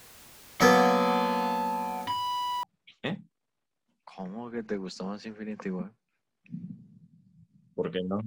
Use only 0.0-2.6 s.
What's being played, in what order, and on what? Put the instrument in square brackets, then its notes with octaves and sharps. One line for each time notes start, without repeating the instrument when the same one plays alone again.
[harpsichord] F#3 A#3 B3 [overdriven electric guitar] F#5 A5
[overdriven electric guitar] B5